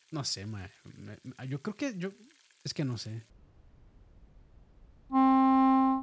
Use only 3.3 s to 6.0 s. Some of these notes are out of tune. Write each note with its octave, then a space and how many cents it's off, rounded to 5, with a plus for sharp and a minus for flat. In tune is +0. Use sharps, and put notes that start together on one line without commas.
C4 +20